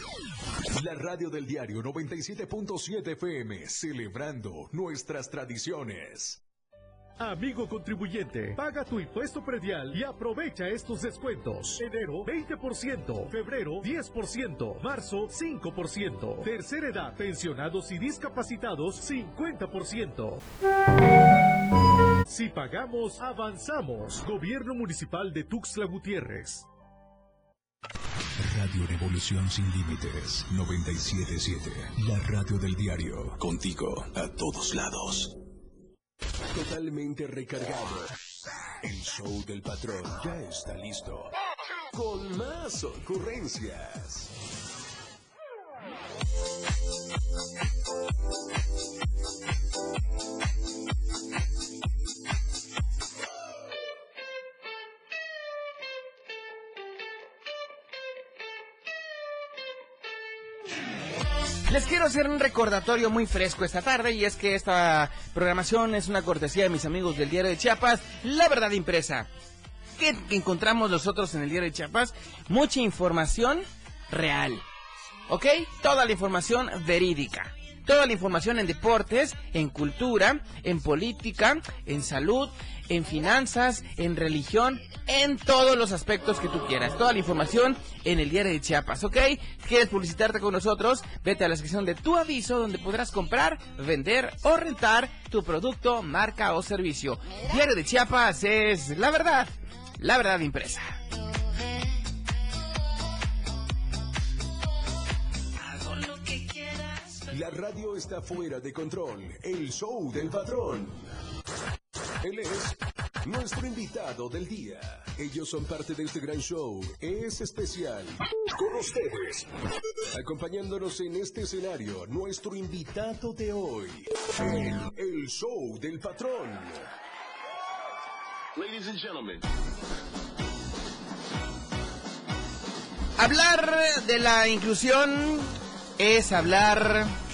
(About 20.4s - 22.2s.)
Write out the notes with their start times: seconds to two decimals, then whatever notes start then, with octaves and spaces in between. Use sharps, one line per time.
20.62 G4
20.87 E1 G2 C3
21.00 D#3 F#3 A#3 F#5
21.31 G3
21.72 F1 F#2 B5
21.97 A#4